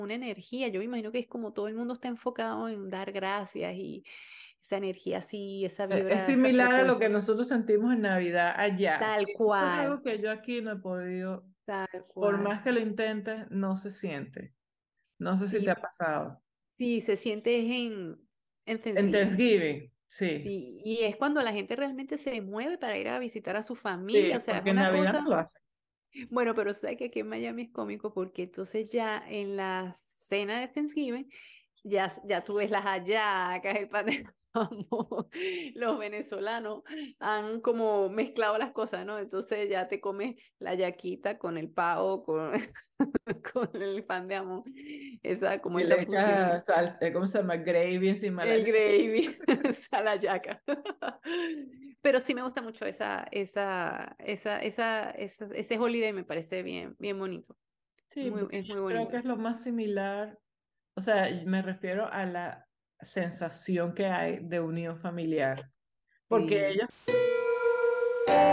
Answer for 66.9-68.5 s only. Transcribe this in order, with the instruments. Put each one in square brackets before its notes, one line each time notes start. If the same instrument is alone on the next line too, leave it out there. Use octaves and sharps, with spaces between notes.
[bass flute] A#4 [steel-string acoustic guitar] B4
[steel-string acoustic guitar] F2 D4 A5 [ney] G5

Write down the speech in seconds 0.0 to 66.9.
una energía. Yo me imagino que es como todo el mundo está enfocado en dar gracias y esa energía así, esa e, vibra. Es similar a lo que nosotros sentimos en Navidad allá. Tal cual. es algo que yo aquí no he podido por más que lo intentes, no se siente. No sé si te ha pasado. Sí, se siente en, en Thanksgiving. En Thanksgiving, sí. sí. Y es cuando la gente realmente se mueve para ir a visitar a su familia. o sea, una Navidad cosa... Bueno, pero sé que aquí en Miami es cómico porque entonces ya en la cena de Thanksgiving ya, ya tú ves las hallacas, el pan de... los venezolanos han como mezclado las cosas, ¿no? Entonces ya te comes la yaquita con el pavo, con, con el pan de jamón, esa como esa eh, ¿Cómo se llama? Gravy encima El gravy, esa la yaca. Pero sí me gusta mucho esa, esa, esa, esa, ese holiday, me parece bien, bien bonito. Sí, es muy bonito. Creo que es lo más similar, o sea, me refiero a la sensación que hay de unión familiar. Porque ellos